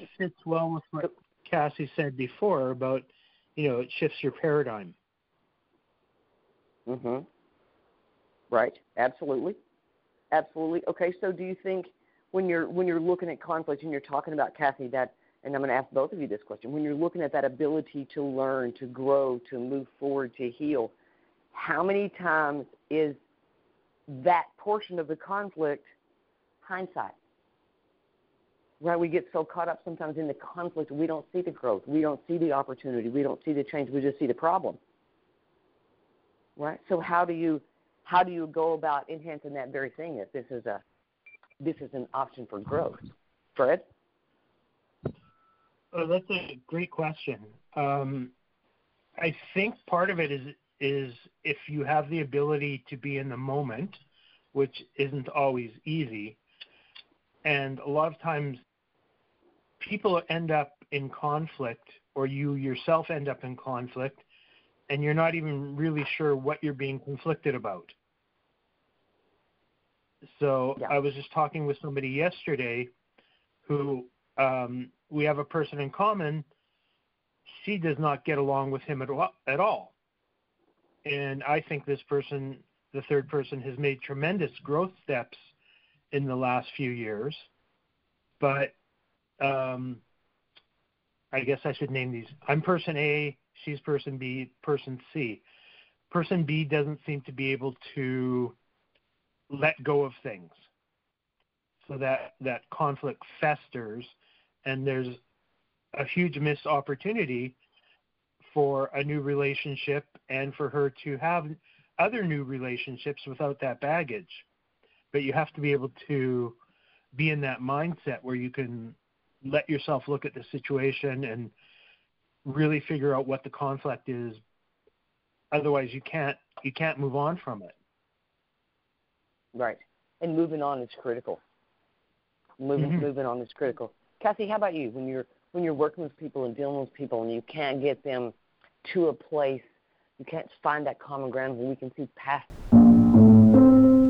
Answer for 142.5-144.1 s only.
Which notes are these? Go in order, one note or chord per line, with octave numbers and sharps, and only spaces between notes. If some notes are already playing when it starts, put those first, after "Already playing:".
A#1
A2
C4